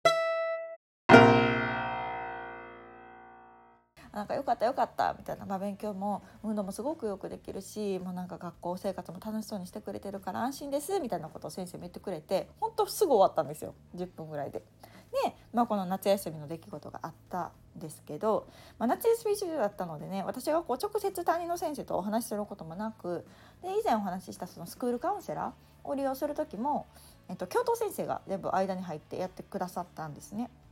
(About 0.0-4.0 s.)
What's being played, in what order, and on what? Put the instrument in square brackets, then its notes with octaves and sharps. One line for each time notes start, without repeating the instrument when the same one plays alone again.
[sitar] E5
[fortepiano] A#1 C3 A#4